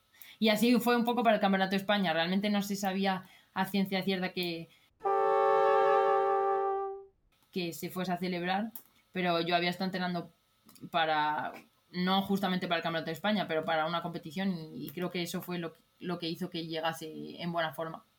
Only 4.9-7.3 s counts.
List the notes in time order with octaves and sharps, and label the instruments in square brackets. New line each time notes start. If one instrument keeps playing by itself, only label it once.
[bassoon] G4 [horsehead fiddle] A4 C#5